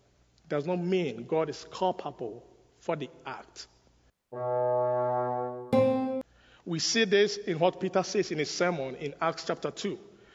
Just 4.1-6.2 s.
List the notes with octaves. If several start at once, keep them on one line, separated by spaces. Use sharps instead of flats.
B2
C4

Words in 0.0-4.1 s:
does not mean God is culpable for the act.